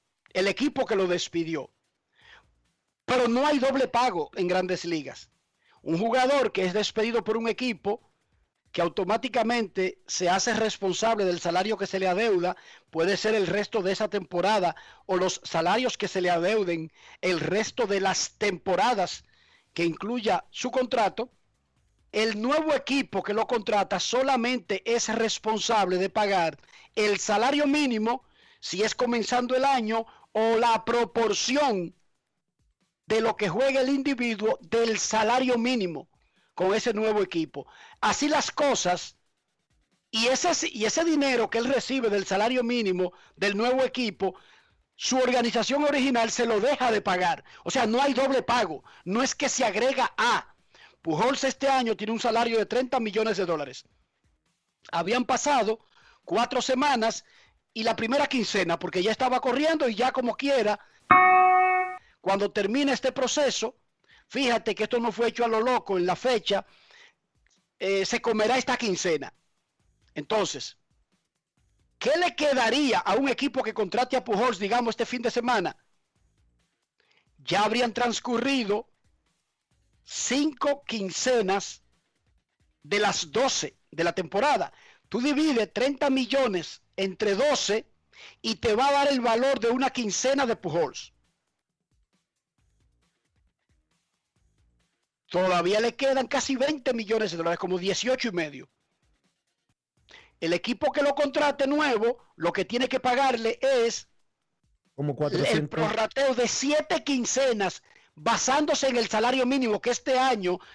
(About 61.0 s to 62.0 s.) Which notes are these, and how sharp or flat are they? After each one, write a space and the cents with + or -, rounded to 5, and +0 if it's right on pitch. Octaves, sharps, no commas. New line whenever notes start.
F#4 +0 D#6 +0